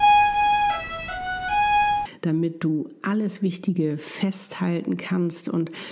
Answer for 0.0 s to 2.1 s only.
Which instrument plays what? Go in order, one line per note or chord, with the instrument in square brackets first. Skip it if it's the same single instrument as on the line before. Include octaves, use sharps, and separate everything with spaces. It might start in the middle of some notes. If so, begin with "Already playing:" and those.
Already playing: [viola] G#5
G#5
E5
F#5
G#5